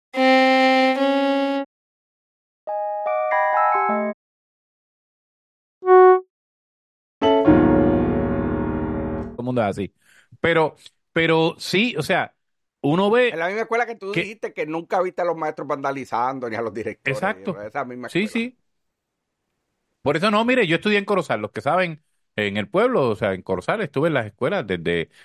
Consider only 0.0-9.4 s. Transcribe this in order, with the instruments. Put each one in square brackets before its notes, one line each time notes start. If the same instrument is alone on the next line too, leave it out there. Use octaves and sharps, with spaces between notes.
[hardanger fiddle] C4
C#4
[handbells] D#5 G#5
D#5 F#5 D6 D7
D#5 G5 B5 G#6 A#6 C7
F#5 G#5 A5 E6
G4 C6 G#6 C#7
A3 D#5
[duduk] F#4
[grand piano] C#4 A4 E5 A5 F#7
D#1 B1 G#2 D#3 F4 C#5